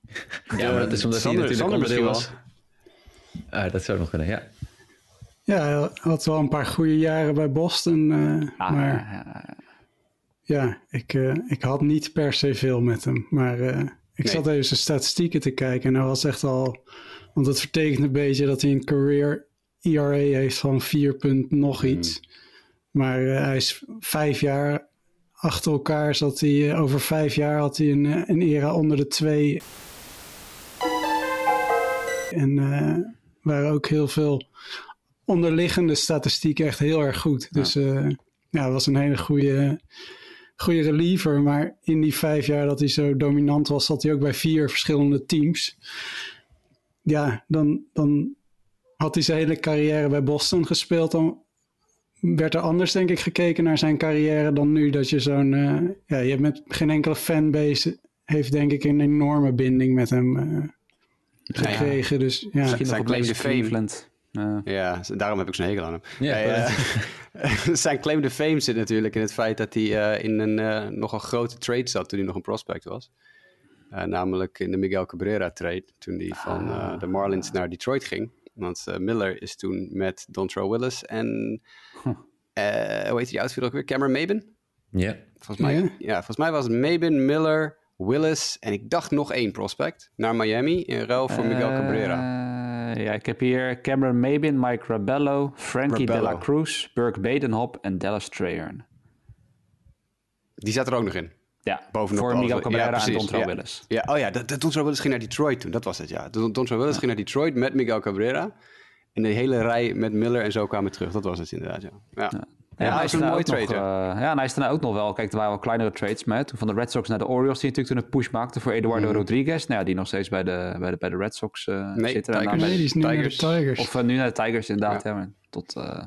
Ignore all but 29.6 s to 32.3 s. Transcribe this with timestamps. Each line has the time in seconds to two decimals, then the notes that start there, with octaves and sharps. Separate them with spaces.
30.81 D#4 B4 F#5 B5
31.03 D5 A5 A#5
31.22 C5
31.47 B4 F#5 G#5
31.68 A#4 F5 F#5
32.08 C5 B6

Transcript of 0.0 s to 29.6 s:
ja, maar dat is omdat Sander, hij natuurlijk onderdeel was. Ah, dat zou nog kunnen, ja. Ja, hij had wel een paar goede jaren bij Boston. Ah, maar ja, ik, uh, ik had niet per se veel met hem. Maar uh, ik nee. zat even zijn statistieken te kijken. En hij was echt al... Want het vertekent een beetje dat hij een career ERA heeft van 4 punt nog hmm. iets. Maar uh, hij is vijf jaar achter elkaar. Zat hij, over vijf jaar had hij een, een era onder de twee.